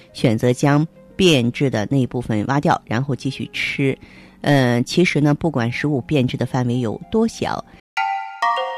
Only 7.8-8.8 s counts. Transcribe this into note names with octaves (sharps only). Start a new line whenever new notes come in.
G5 A5 F6 B6 D7 F7
F5 A#5 C#6 D6 A#6
C5 F#5 F7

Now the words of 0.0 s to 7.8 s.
选择将变质的那部分挖掉，然后继续吃。嗯，其实呢，不管食物变质的范围有多小，